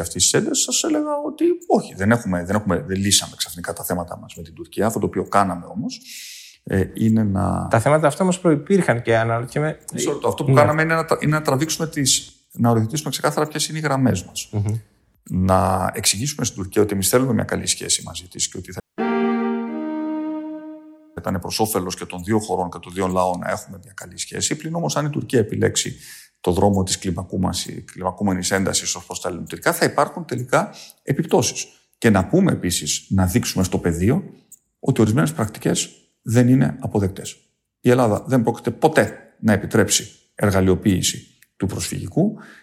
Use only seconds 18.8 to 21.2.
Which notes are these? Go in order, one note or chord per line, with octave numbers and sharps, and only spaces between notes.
A#3 G4
D#4